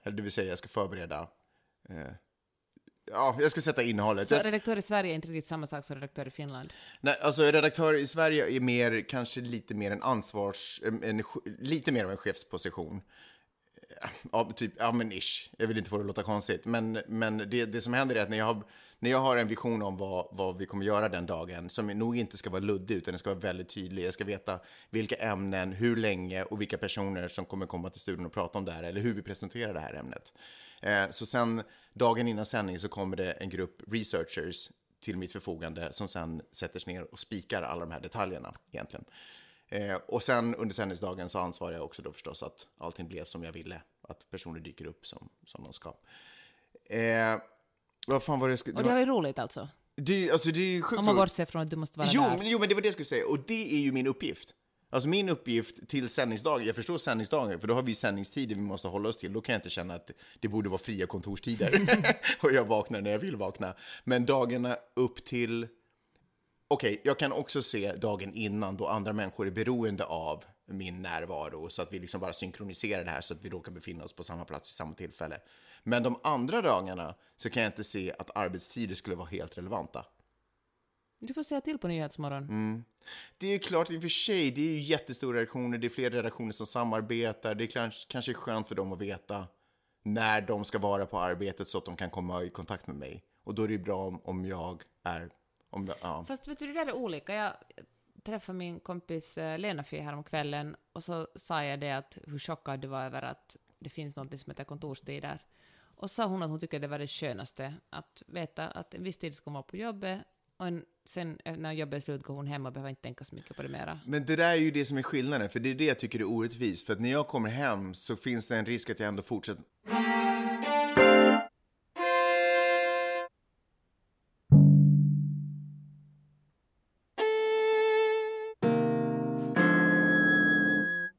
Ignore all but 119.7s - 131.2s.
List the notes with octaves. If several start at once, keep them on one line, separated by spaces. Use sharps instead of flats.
A3 A#3 G4
D4
A3 C4 D4 G4 C5 F5 F6
F4 C5
D3 G3 C#4
A4
C3 D#3 A#3
G#2 D3 F3 G#6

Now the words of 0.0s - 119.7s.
Eller det vill säga, jag ska förbereda, eh, ja, jag ska sätta innehållet. Så redaktör i Sverige är inte riktigt samma sak som redaktör i Finland. Nej, alltså redaktör i Sverige är mer, kanske lite mer en ansvars, en, lite mer av en chefsposition. Ja, typ, ja men ish. Jag vill inte få det att låta konstigt. Men, men det, det som händer är att när jag har, när jag har en vision om vad, vad vi kommer göra den dagen, som nog inte ska vara luddig, utan den ska vara väldigt tydlig. Jag ska veta vilka ämnen, hur länge och vilka personer som kommer komma till studion och prata om det här, eller hur vi presenterar det här ämnet. Eh, så sen, dagen innan sändning så kommer det en grupp researchers till mitt förfogande som sen sätter sig ner och spikar alla de här detaljerna egentligen. Eh, och sen under sändningsdagen så ansvarar jag också då förstås att allting blev som jag ville. Att personer dyker upp som, som de ska. Eh, vad fan var det jag skulle... Och det var ju roligt alltså. det, alltså, det är ju sjukt Om man bortser från att du måste vara Jo där. men, jo, men det var det jag skulle säga. Och det är ju min uppgift. Alltså min uppgift till sändningsdagen, jag förstår sändningsdagen, för då har vi sändningstider vi måste hålla oss till. Då kan jag inte känna att det borde vara fria kontorstider. och jag vaknar när jag vill vakna. Men dagarna upp till... Okej, jag kan också se dagen innan då andra människor är beroende av min närvaro. Så att vi liksom bara synkroniserar det här så att vi råkar befinna oss på samma plats vid samma tillfälle. Men de andra dagarna så kan jag inte se att arbetstider skulle vara helt relevanta. Du får säga till på Nyhetsmorgon. Mm. Det är klart i och för sig, det är ju jättestora redaktioner, det är flera redaktioner som samarbetar, det är kanske, kanske är skönt för dem att veta när de ska vara på arbetet så att de kan komma i kontakt med mig. Och då är det ju bra om, om jag är... Om, jag- ja. Fast vet du, det där är olika. Jag träffade min kompis eh, Lena Fie här om kvällen och så sa jag det att hur chockad du var över att det finns något som heter kontorstider. Och sa hon att hon tycker det var det skönaste, att veta att en viss tid ska hon vara på jobbet och en, sen eh, när jobbet är slut går hon hem och behöver inte tänka så mycket på det mera. Men det där är ju det som är skillnaden, för det är det jag tycker är orättvist. För att när jag kommer hem så finns det en risk att jag ändå fortsätt,